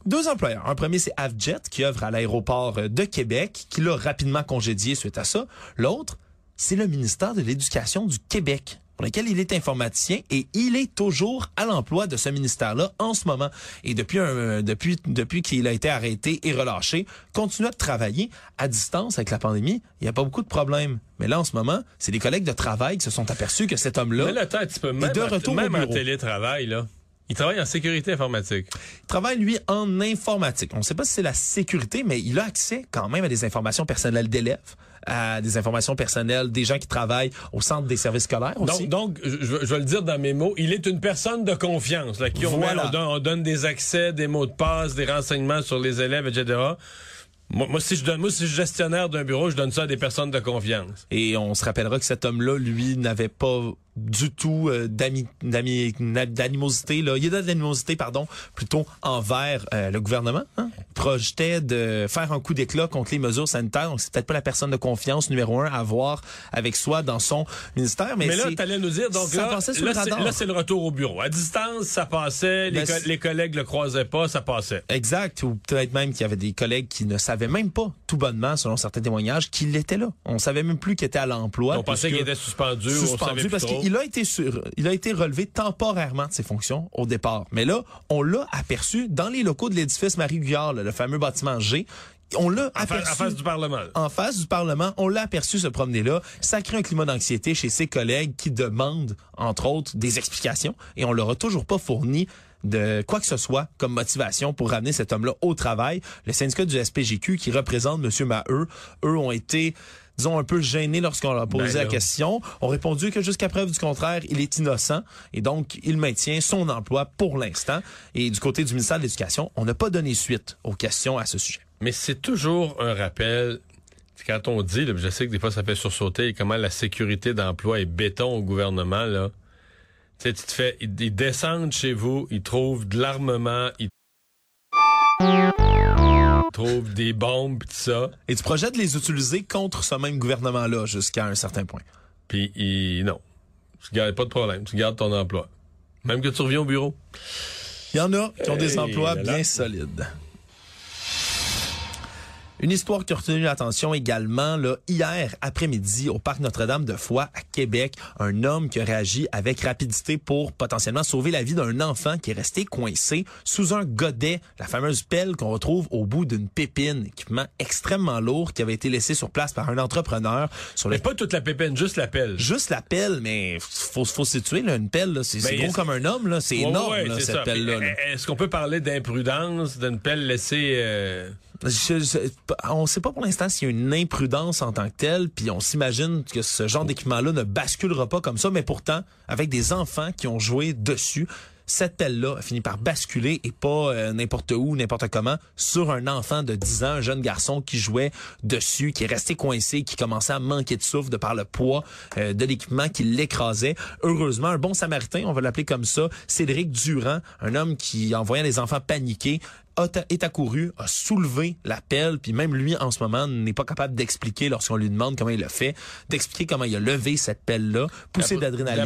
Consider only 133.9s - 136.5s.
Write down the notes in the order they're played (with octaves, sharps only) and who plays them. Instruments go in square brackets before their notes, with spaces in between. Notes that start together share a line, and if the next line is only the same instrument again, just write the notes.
[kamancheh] A5 D6
[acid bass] F#3 [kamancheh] G4
[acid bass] G1 [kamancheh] A4
[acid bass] D2 [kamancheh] E4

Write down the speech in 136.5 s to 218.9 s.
trouvent des bombes, pis tout ça, Et tu projettes de les utiliser contre ce même gouvernement-là jusqu'à un certain point. Puis non. Tu gardes pas de problème, tu gardes ton emploi. Même que tu reviens au bureau. Il y en a qui ont des Hey, emplois là. bien solides. Une histoire qui a retenu l'attention également, là, hier après-midi, au Parc Notre-Dame de Foix, à Québec, un homme qui a réagi avec rapidité pour potentiellement sauver la vie d'un enfant qui est resté coincé sous un godet, la fameuse pelle qu'on retrouve au bout d'une pépine, équipement extrêmement lourd qui avait été laissé sur place par un entrepreneur sur Mais pas toute la pépine, juste la pelle. Juste la pelle, mais faut, faut se situer, là, une pelle, là, c'est Ben, gros comme un homme, là, c'est Ouais, énorme, ouais, là, cette pelle-là. Est-ce qu'on peut parler d'imprudence, d'une pelle laissée... euh, Je- je- on sait pas pour l'instant s'il y a une imprudence en tant que telle, puis on s'imagine que ce genre d'équipement-là ne basculera pas comme ça, mais pourtant, avec des enfants qui ont joué dessus, cette pelle-là a fini par basculer et pas euh, n'importe où, n'importe comment, sur un enfant de 10 ans, un jeune garçon qui jouait dessus, qui est resté coincé, qui commençait à manquer de souffle de par le poids euh, de l'équipement qui l'écrasait. Heureusement, un bon samaritain, on va l'appeler comme ça, Cédric Durand, un homme qui, en voyant les enfants paniquer, a est accouru, a soulevé la pelle, puis même lui, en ce moment, n'est pas capable d'expliquer, lorsqu'on lui demande comment il le fait, d'expliquer comment il a levé cette pelle-là, poussé d'adrénaline.